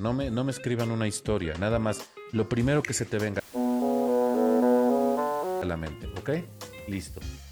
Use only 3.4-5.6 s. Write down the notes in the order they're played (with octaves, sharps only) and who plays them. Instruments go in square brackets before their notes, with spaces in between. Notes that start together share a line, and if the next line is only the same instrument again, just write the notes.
[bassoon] B2 [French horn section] B3
[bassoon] C#3
B2
A2
B2
C#3
D3
F#3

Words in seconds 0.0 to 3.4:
No me, no me escriban una historia, nada más lo primero que se te venga